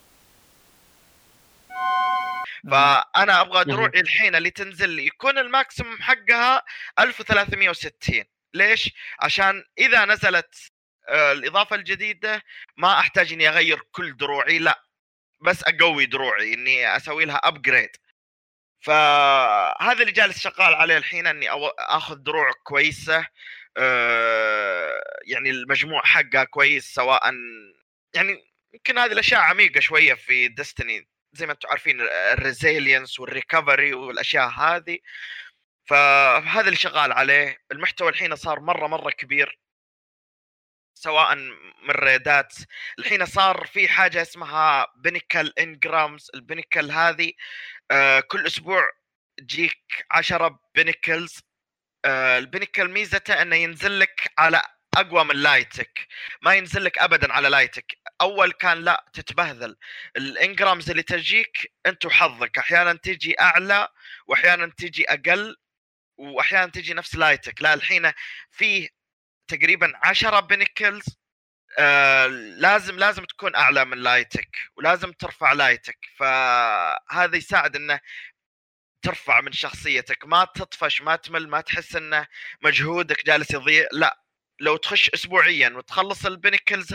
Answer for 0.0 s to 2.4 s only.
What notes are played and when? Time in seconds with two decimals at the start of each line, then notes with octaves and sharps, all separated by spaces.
1.73 F#5 C6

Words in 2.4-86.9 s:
فأنا أبغى دروعي الحين اللي تنزل يكون ال maximum حقها 1360 ليش؟ عشان إذا نزلت الإضافة الجديدة ما أحتاج إني أغير كل دروعي لأ بس أقوي دروعي إني أسوي لها upgrade فهذا اللي جالس شغال عليه الحين إني آخذ دروع كويسة آه، يعني المجموع حقها كويس سواء يعني يمكن هذه الأشياء عميقة شوية في Destiny زي ما أنتم عارفين ال resilience وال recovery والأشياء هذه. فهذا اللي شغال عليه. المحتوى الحين صار مرة مرة كبير. سواء من raid ات الحين صار في حاجة اسمها pinnacle engrams ال pinnacle هذه آه كل أسبوع تجيك 10 pinnacles آه ال pinnacle ميزته إنه ينزل لك على أقوى من light ك ما ينزل لك ابدا على light ك أول كان لا تتبهذل. ال engrams اللي تجيك انت وحظك أحيانا تجي أعلى واحيانا تجي أقل واحيانا تجي نفس light ك لا الحين فيه تقريبا 10 pinnacles آه لازم لازم تكون أعلى من light ك ولازم ترفع light ك فهذا يساعد إنه ترفع من شخصيتك ما تطفش ما تمل ما تحس انه مجهودك جالس يضيع لا لو تخش اسبوعيا وتخلص ال pinnacles